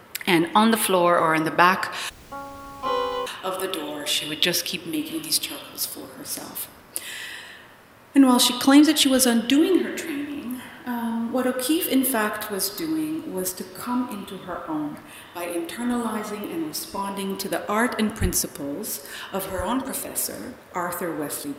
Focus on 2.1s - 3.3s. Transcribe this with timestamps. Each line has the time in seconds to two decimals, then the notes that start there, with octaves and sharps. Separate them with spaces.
2.32 C#4
2.83 C4 C#4 G4 B4 C6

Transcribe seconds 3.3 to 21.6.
of the door, she would just keep making these charcoals for herself. And while she claims that she was undoing her training, what O'Keeffe in fact was doing was to come into her own by internalizing and responding to the art and principles of her own professor, Arthur Wesley